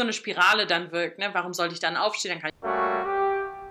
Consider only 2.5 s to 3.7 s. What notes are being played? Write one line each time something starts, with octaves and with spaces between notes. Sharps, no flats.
G3 A3 A#3 C#4 F#4
G4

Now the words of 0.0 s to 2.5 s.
eine Spirale dann wirkt. Ne? Warum sollte ich dann aufstehen? Dann kann